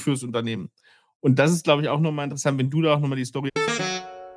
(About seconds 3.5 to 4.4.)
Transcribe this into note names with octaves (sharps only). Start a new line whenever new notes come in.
A4
A#3
F#3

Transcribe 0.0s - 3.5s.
fürs Unternehmen. Und das ist, glaube ich, auch nochmal interessant, wenn du da auch nochmal die Story